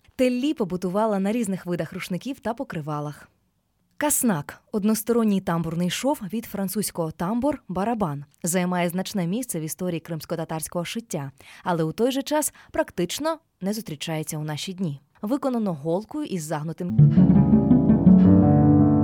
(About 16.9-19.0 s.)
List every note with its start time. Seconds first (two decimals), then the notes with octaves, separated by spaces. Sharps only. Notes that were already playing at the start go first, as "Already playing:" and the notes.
Already playing: A2
16.98 D3 E3
17.17 C#2 F#3
17.29 F#3
17.34 C#3 G3
17.52 G3 A3
17.70 E3 B3
17.89 C#2 A3
18.06 F#3 A3
18.25 G2
18.42 D3
18.61 G2
18.79 A3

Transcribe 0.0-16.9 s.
Теллі побутувала на різних видах рушників та покривалах. Каснак односторонній тамбурний шов від французького тамбур барабан займає значне місце в історії кримсько-татарського шиття, але у той же час практично не зустрічається у наші дні виконано голкою із загнутим